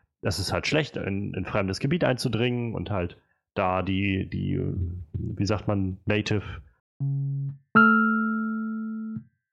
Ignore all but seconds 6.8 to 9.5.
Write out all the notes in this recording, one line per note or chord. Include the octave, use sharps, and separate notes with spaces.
C#3
A3 E6 F6